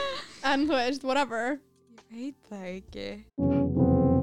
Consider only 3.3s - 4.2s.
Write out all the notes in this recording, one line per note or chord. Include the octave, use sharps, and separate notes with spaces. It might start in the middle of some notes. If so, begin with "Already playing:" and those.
F1 E2 C#3 F#3 B3 C#4
F1 E2 C#3 F#3 B3 C4